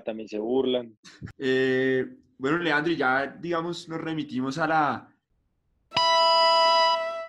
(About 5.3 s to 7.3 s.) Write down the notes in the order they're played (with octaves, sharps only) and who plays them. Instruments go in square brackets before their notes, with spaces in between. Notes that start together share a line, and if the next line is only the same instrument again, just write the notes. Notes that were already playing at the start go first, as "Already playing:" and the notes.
[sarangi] E5 [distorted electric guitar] B5